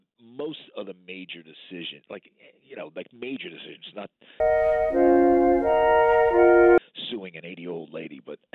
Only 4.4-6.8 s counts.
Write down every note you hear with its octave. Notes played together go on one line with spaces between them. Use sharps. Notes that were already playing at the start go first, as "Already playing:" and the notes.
Already playing: A#4 D#5 F#5
C#4 F4 C5 F5
A#4 D#5 F#5 A#5
F4 A#4 D#5 F#5